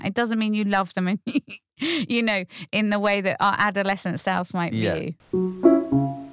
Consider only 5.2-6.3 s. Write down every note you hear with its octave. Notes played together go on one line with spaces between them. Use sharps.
F#3
C#4 E4
C#3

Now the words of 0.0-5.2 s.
It doesn't mean you love them and you know, in the way that our adolescent selves might view.